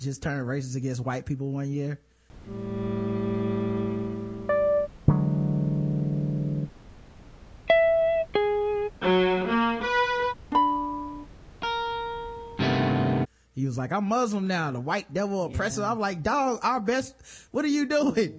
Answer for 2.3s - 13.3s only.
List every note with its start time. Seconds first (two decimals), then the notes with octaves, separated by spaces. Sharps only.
2.46 A2 G3
4.49 D5
5.08 D3 E3 F#3 G#3
7.70 E5
8.35 G#4
9.03 F#3
9.48 A#3
9.83 B4
10.52 D4 B5
11.63 A#4
12.59 G2 C3 D#3 A3 B3